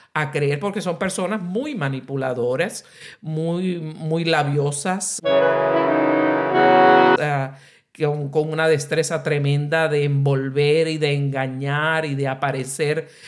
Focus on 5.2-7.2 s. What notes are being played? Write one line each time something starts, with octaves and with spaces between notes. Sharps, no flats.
F#2 C#3 E3 C#5
B4
E4
D#4
E2 C#3 F#3 F#4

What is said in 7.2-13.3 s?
Ah, con, una destreza tremenda de envolver y de engañar y de aparecer